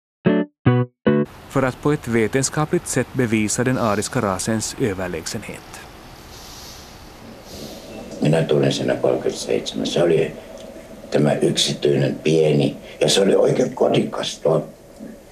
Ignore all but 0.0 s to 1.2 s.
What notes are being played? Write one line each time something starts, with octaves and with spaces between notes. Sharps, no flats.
F#3 A3 D4
B2 B3 F#4 B4
D3 A3 F#4 B4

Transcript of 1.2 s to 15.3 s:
för att på ett vetenskapligt sätt bevisa den ariska rasens överlägsenhet. Minä tulin siinä 37. Se oli tämä yksityinen pieni ja se oli oikein kodikas tuo